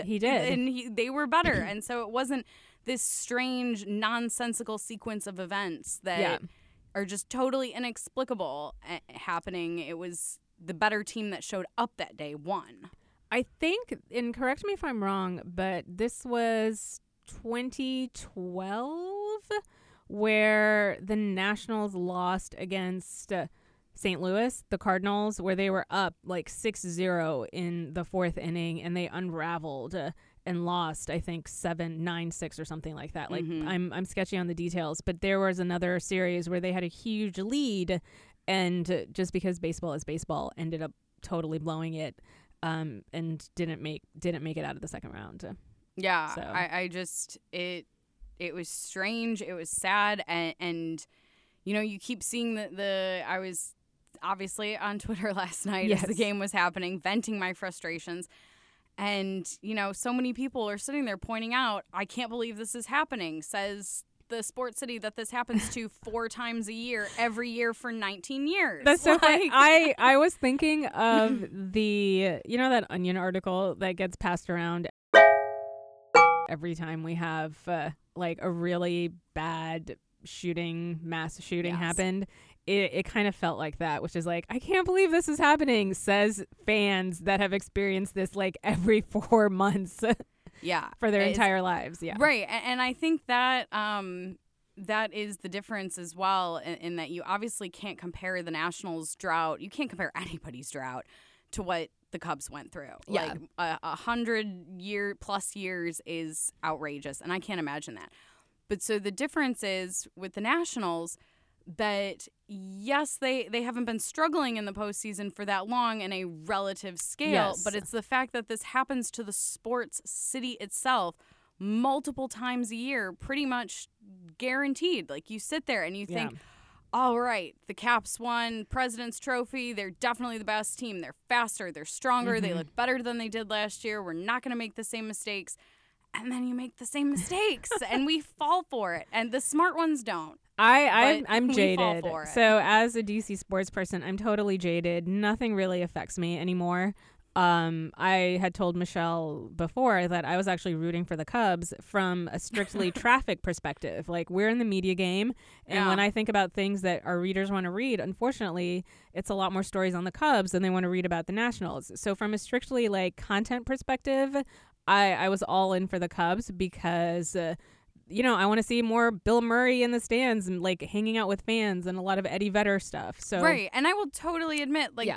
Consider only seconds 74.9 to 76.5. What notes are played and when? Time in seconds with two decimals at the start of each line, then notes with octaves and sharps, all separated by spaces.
75.14 G#4 C#5 E5 F5 G#5
76.15 B4 G#5 D6